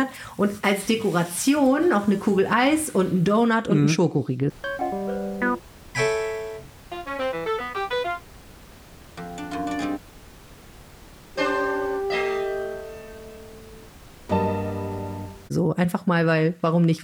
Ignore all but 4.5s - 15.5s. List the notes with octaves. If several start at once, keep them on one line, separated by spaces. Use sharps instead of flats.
C#5 C6 G6
C#4 F4 D#5 F#5 G5
G3
B4 C5 D5
B3 F4
A4 C#5 E5 G5 G#5 B5
F4
C#4
C4
E3
A4
B3
G4
B4
F4
F2
D4
F#2 F4
D4 D5
G3 C4 D#4 G#4
C#4 D4 G4 C5
A3 D#5 E5
G2 F#3 G3 A#3 D#5 A5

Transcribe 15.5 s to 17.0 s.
So einfach mal, weil, warum nicht?